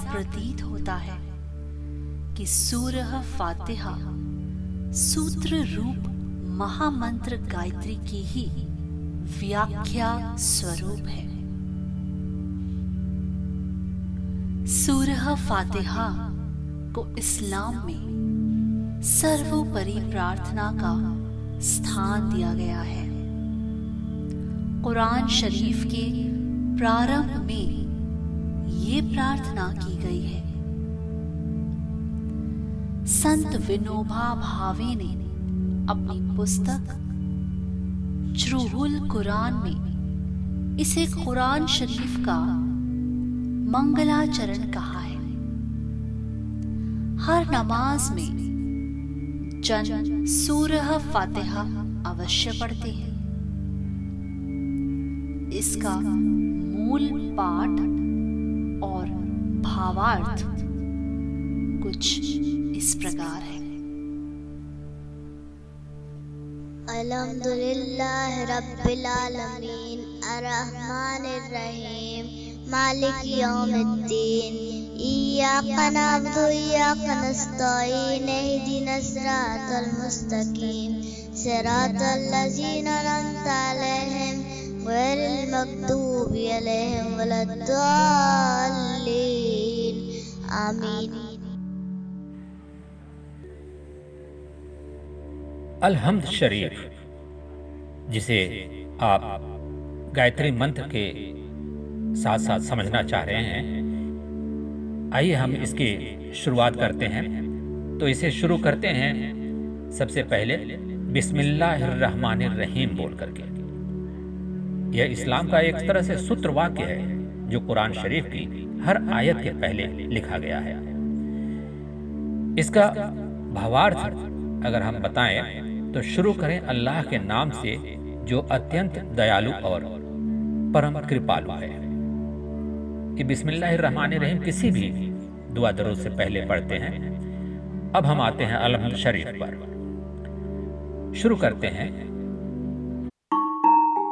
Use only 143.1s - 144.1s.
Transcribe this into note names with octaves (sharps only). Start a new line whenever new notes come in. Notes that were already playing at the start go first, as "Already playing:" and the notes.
D#4 C#6
D#4 A#5
G4 G#5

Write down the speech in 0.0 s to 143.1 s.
प्रतीत होता है कि सूरह फातिहा, सूत्र रूप महामंत्र गायत्री की ही व्याख्या स्वरूप है। सूरह फातिहा को इस्लाम में सर्वोपरि प्रार्थना का स्थान दिया गया है। कुरान शरीफ के प्रारंभ में ये प्रार्थना की गई है। संत विनोबा भावे ने अपनी पुस्तक चरूहुल कुरान में इसे कुरान शरीफ का मंगलाचरण कहा है। हर नमाज़ में जन सूरह फातिहा अवश्य पढ़ते हैं। इसका मूल पाठ और भावार्थ कुछ इस प्रकार है। अल्हम्दुलिल्लाह रब्बिल आलमीन अर्रहमानिर रहीम, मालिक यौमिद्दीन। इय्याका नअबुदु व इय्याका नस्तईन इहदिनस सिरातल मुस्तकीम। सिरातल लज़ीना गैरिल मग़दूबि अलैहिम वलद्दाल्लीन आमीन। अलहम्द शरीफ, जिसे आप गायत्री मंत्र के साथ साथ समझना चाह रहे हैं, आइए हम इसकी शुरुआत करते हैं। तो इसे शुरू करते हैं सबसे पहले बिस्मिल्लाहिर्रहमानिर्रहीम बोल करके यह इस्लाम का एक तरह से सूत्र वाक्य है, जो कुरान शरीफ की हर आयत के पहले लिखा गया है। इसका भावार्थ अगर हम बताएँ तो शुरू करें अल्लाह के नाम से, जो अत्यंत दयालु और परम कृपालु है। कि बिस्मिल्लाहिर्रहमानिर्रहीम किसी भी दुआ दरूद से पहले पढ़ते हैं। अब हम आते हैं अलहमद शरीफ पर। शुरू करते हैं।